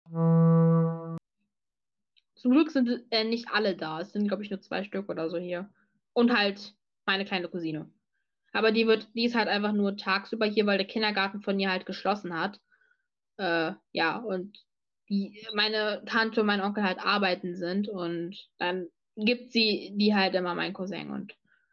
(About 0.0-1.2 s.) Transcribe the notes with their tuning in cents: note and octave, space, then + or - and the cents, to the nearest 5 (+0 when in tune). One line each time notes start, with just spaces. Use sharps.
E3 +0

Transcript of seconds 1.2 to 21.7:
Zum Glück sind äh, nicht alle da. Es sind, glaube ich, nur zwei Stück oder so hier. Und halt meine kleine Cousine. Aber die wird, die ist halt einfach nur tagsüber hier, weil der Kindergarten von ihr halt geschlossen hat. Äh, ja, und die, meine Tante und mein Onkel halt arbeiten sind und dann gibt sie die halt immer mein Cousin und